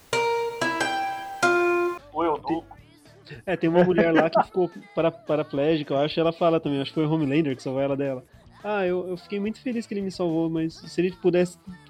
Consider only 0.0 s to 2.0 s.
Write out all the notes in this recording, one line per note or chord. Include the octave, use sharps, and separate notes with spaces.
A#4
E4
G5
F4